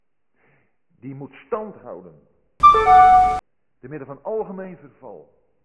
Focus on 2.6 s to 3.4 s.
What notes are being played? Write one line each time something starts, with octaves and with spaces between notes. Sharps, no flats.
D6
A4
F#5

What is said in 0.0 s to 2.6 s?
Die moet stand houden,